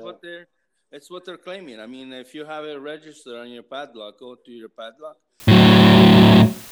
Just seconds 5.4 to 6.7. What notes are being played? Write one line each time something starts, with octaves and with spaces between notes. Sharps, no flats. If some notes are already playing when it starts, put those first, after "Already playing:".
A2 F#3